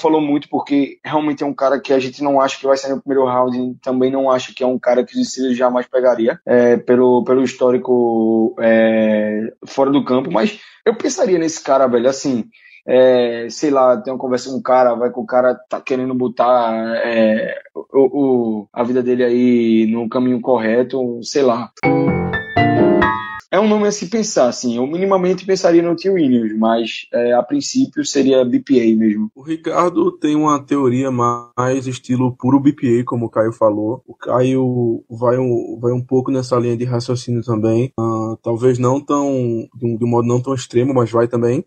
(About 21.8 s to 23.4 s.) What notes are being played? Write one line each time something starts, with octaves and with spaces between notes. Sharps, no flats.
C#3 E3 B4 G5 C#7
F1
A6
A#2 D3 F4 F5 B6 F7
F3 G3 G#3 D4 D#4 F4
A5 B5 C#6 D#6 G#6 A#6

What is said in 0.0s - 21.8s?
falou muito, porque realmente é um cara que a gente não acha que vai sair no primeiro round, também não acha que é um cara que o Steelers jamais pegaria, é, pelo, pelo histórico é, fora do campo, mas eu pensaria nesse cara, velho, assim, é, sei lá, tem uma conversa com um cara, vai que o cara tá querendo botar é, o, o, a vida dele aí no caminho correto, sei lá.